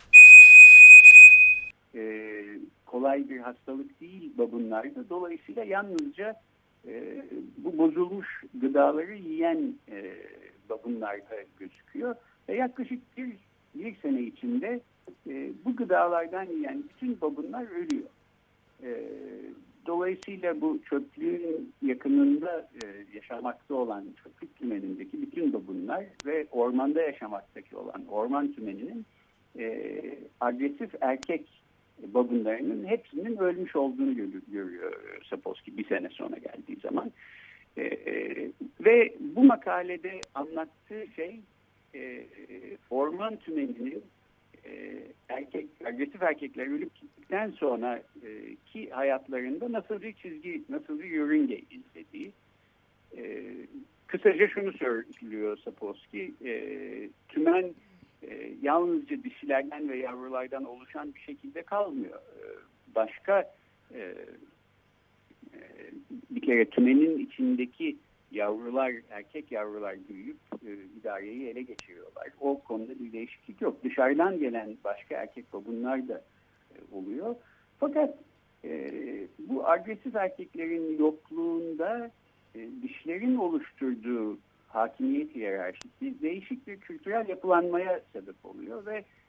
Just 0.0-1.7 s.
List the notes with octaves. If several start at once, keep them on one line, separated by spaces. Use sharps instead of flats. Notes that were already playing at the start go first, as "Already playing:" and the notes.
D#7
D#7
D#7